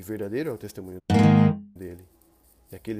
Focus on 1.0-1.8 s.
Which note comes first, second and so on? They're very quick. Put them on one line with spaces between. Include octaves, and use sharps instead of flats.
G#2 A#3 G#3 D#3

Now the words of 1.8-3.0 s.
dele. E aquele